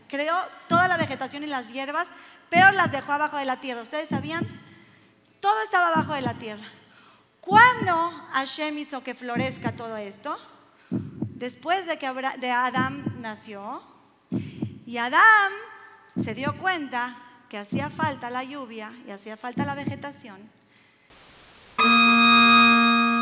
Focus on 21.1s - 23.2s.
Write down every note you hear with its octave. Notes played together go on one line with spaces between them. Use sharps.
A#3 D#6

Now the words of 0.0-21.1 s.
Creó toda la vegetación y las hierbas, pero las dejó abajo de la tierra. ¿Ustedes sabían? Todo estaba abajo de la tierra. ¿Cuándo Hashem hizo que florezca todo esto? Después de que Adán nació. Y Adán se dio cuenta que hacía falta la lluvia y hacía falta la vegetación